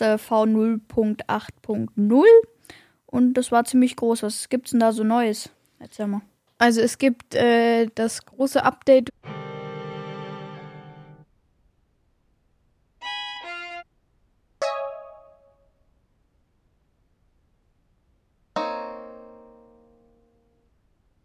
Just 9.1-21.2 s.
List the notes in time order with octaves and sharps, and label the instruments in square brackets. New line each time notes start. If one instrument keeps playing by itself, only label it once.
[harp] B2 D3 D#3 [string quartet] G3 C4 A4
[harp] F#5 G#6
[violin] G#5 B5
F4 F5
[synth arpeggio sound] C#5 D#5 E5 G#5 D#6
[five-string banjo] A#3 C4 D#4 C#5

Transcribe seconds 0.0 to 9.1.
äh, V0.8.0 und das war ziemlich groß. Was gibt's denn da so Neues? Erzähl mal. Also es gibt, äh, das große Update